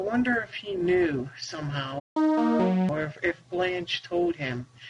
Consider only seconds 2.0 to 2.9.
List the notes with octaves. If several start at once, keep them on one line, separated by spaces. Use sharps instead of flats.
D#4
A#3
F#3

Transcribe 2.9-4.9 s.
or if, if Blanche told him.